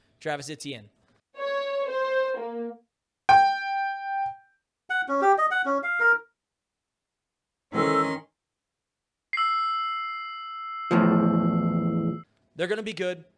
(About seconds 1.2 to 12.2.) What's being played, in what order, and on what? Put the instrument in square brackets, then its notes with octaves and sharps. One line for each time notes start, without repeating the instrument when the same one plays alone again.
[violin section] C#5
C5
A#3
[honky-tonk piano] G5
[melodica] F#5
C#4
G4
D#5
F#5
C#4
F5
A#4
[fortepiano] G#2 E3 [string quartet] D#3 C6 [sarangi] C#4 [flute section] A4 E6
[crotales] E6 C7
[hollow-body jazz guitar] E2 A2 F3